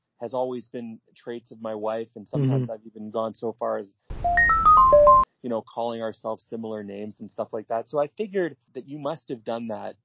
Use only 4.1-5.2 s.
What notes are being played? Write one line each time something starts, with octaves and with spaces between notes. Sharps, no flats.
F5
A#6
E6
D#6
C6
D5
C6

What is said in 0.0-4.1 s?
has always been traits of my wife, and sometimes mm-hmm. I've even gone so far as